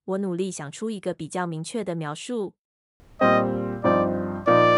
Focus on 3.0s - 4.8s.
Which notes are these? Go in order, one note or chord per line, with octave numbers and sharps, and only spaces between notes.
A#2 G3 C4 D#5
G2 F3 C4 D#4 D5
A#2 F3 A#3 D#4 D5